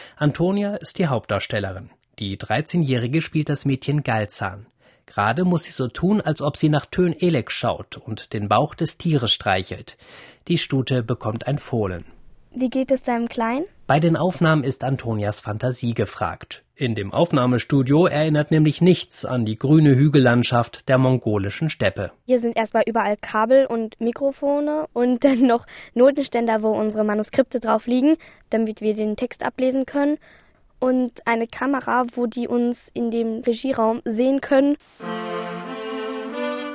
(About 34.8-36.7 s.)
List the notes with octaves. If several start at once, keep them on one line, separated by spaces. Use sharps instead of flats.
F3 A3
A3 C4
B3 D4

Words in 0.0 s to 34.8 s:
Antonia ist die Hauptdarstellerin. Die 13-Jährige spielt das Mädchen Galzahn. Gerade muss sie so tun, als ob sie nach Tön Elek schaut und den Bauch des Tieres streichelt. Die Stute bekommt ein Fohlen. Wie geht es deinem Kleinen? Bei den Aufnahmen ist Antonias Fantasie gefragt. In dem Aufnahmestudio erinnert nämlich nichts an die grüne Hügellandschaft der mongolischen Steppe. Hier sind erstmal überall Kabel und Mikrofone und dann noch Notenständer, wo unsere Manuskripte drauf liegen, damit wir den Text ablesen können. Und eine Kamera, wo die uns in dem Regieraum sehen können.